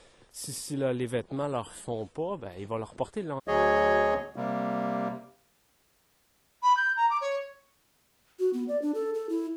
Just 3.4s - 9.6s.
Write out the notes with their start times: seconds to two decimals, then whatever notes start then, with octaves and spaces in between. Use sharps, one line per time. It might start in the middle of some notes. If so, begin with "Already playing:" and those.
3.48 D2 F#3 G#4 C#5 D#5
4.36 C3 G3 A#3
6.63 B5
6.77 G6
6.97 A#5
7.10 D6
7.21 C#5
8.39 F#4
8.54 B3
8.68 D5
8.82 D4
8.95 A4
9.14 A4
9.29 E4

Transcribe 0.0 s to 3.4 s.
si, si les vêtements leur font pas, ben, ils vont leur porter,